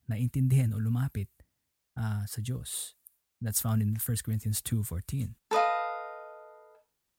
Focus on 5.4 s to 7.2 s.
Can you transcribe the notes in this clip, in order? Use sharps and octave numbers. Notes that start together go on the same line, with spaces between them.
A4 B4 D#5 F5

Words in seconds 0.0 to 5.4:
na intindihin o lumapit uh, sa Diyos. That's found in 1 Corinthians 2.14.